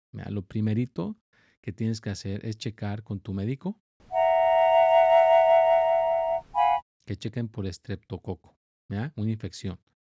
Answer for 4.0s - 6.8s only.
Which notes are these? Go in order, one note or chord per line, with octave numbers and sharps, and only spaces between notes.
E5 F#5 A#5
F5 F#5 G#5 B5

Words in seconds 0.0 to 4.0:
lo primerito que tienes que hacer es checar con tu médico